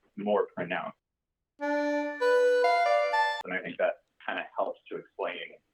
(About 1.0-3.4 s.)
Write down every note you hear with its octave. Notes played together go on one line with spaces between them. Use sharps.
D4
B4
F5
D5
A5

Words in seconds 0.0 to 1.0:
more pronounced.